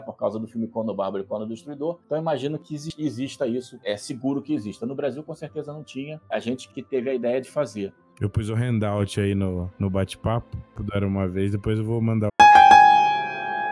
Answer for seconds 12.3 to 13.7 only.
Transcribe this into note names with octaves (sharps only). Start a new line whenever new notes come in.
G#5
G5
G#5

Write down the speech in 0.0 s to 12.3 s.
Por causa do filme Conan Bárbaro e Conan Destruidor. Então imagino que exista isso. É seguro que exista. No Brasil, com certeza não tinha. A gente que teve a ideia de fazer. Eu pus o handout aí no, no bate-papo, puderam uma vez, depois eu vou mandar